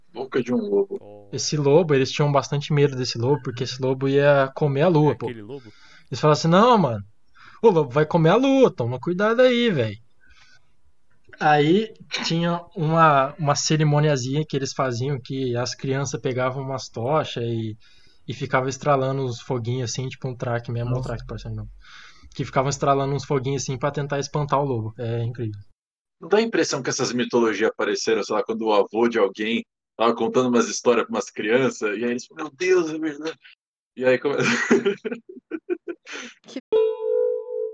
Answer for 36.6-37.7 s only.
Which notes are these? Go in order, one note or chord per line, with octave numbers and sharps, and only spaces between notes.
A4 B4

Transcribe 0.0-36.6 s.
Boca de um lobo. Oh, Esse lobo, eles tinham bastante medo desse lobo, porque esse lobo ia comer a lua, pô. aquele lobo? Eles falaram assim, não, mano, o lobo vai comer a lua, toma cuidado aí, velho. Aí tinha uma, uma cerimoniazinha que eles faziam que as crianças pegavam umas tochas e, e ficavam estralando uns foguinhos assim, tipo um traque mesmo, não Nossa. traque, parceiro, não. Que ficavam estralando uns foguinhos assim pra tentar espantar o lobo. É incrível. Não dá a impressão que essas mitologias apareceram, sei lá, quando o avô de alguém tava contando umas histórias pra umas crianças, e aí eles falam, meu Deus, é verdade. E aí começa. Que